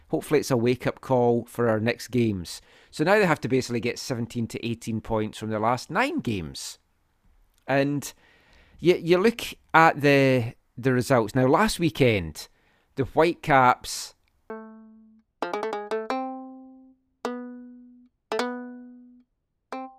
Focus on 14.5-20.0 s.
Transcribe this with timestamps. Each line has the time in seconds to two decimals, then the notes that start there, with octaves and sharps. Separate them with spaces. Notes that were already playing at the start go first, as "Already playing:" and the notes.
Already playing: A3
15.42 F3
15.53 G#3
15.63 A3
15.73 G#3
15.91 A3
16.10 C4
17.25 B3
18.32 A3
18.39 B3
19.72 C4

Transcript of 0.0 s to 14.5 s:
Hopefully, it's a wake up call for our next games. So now they have to basically get 17 to 18 points from their last nine games. And you you look at the the results now. Last weekend, the Whitecaps,